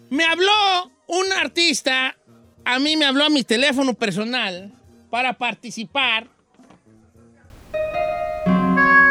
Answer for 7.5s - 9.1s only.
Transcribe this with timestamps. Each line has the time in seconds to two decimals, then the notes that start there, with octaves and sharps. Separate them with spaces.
7.74 D#5
7.94 D#5 F5
8.46 F#3 C4
8.77 C#5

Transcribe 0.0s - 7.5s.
Me habló un artista, a mí me habló a mi teléfono personal para participar